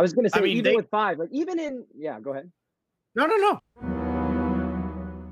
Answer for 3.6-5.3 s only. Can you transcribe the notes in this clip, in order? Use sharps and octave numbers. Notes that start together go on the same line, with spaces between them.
D#2 E3 F#3 G3 B3